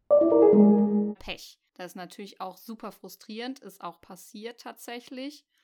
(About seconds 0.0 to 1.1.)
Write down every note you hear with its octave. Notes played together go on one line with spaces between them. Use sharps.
D5
E4
A#4
G#4
G#3